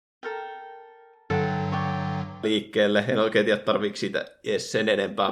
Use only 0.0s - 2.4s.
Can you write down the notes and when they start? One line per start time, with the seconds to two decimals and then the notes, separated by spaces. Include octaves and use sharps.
0.23 A4 A#4 G5
1.30 G2 D3 F#3 A4 F#5 G5
1.72 C#5 D5 G5